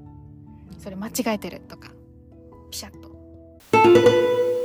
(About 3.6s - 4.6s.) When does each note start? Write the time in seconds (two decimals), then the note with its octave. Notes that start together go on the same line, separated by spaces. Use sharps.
3.73 A4
3.84 F4
3.95 B4
4.06 B4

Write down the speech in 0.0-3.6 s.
それ間違えてるとかピシャッと